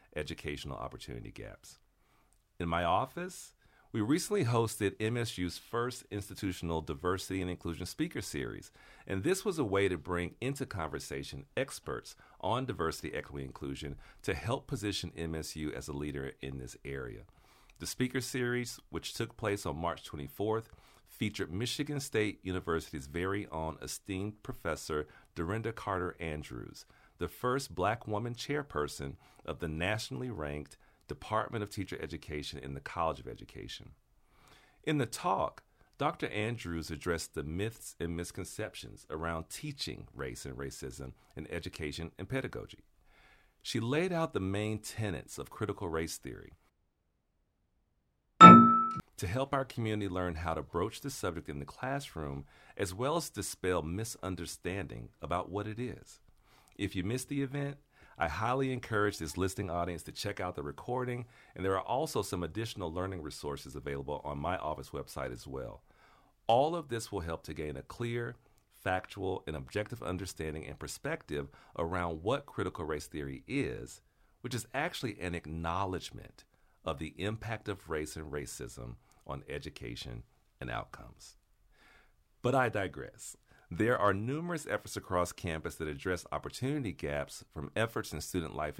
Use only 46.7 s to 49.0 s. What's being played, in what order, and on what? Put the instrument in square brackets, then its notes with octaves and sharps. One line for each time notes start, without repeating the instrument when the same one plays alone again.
[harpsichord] A#1 F3 D4 [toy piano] E6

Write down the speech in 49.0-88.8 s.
to help our community learn how to broach the subject in the classroom, as well as dispel misunderstanding about what it is. If you missed the event, I highly encourage this listening audience to check out the recording, and there are also some additional learning resources available on my office website as well. All of this will help to gain a clear, factual, and objective understanding and perspective around what critical race theory is, which is actually an acknowledgement of the impact of race and racism on education and outcomes. But I digress. There are numerous efforts across campus that address opportunity gaps from efforts in student life